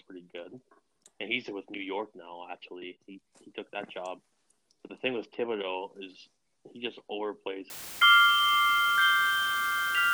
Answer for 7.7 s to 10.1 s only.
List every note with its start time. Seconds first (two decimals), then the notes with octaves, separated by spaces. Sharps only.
8.01 D6 F6 C7 G7
8.98 G6 C7 G7
9.95 F6 B6 F7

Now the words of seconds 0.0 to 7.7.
pretty good. And he's with New York now, actually. He, he took that job. But the thing with Thibodeau is he just overplays